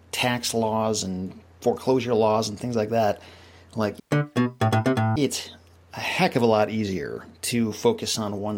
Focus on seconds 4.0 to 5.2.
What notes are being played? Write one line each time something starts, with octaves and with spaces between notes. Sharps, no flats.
D3
B2
A2
A2
C3
A2